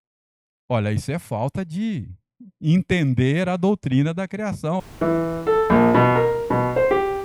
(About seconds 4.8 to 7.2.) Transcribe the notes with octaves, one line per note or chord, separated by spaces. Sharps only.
E3
A4
A#1
B2
A#4
B2
C5
G4